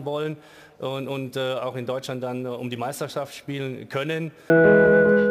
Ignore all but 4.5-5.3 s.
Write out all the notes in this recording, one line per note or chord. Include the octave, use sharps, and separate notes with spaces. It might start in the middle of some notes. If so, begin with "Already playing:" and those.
Already playing: E3 E4 B4
G#3
G#3
G#3